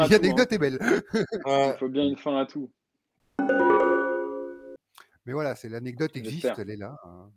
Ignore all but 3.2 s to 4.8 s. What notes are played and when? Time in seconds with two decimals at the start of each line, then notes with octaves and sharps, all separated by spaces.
3.39 C#4
3.49 C5
3.59 F4
3.70 G#4
3.80 C5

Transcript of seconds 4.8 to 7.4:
Mais voilà, c'est l'anecdote existe, elle est là, hein.